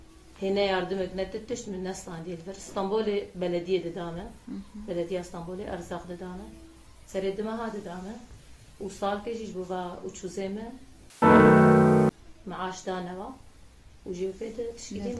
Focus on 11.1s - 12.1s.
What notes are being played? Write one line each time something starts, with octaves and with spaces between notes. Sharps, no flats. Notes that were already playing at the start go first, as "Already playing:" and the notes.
F#2 D#3 F#3 A3 A4 B4